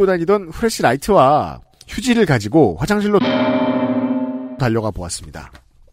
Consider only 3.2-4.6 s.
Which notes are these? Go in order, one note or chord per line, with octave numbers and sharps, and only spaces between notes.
B3 C4 D4 G4 C#5 D#5